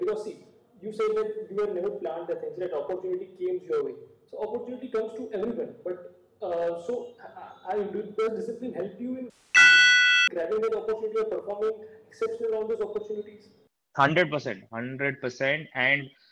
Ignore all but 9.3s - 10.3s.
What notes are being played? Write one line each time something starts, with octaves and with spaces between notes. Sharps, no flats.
F6 F#6 B6 E7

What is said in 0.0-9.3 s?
Because see, you said that you were never planned the things, that opportunity came your way. So, opportunity comes to everyone, but uh, so I, I, does discipline help you in